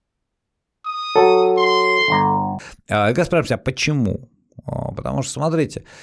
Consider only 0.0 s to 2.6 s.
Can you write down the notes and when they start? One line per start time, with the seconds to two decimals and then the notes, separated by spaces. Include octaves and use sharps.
0.85 D#6
1.16 F#3 A4
1.57 C6
2.08 G1 A#5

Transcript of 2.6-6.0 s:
А я спрашиваю, а почему? А, потому что, смотрите,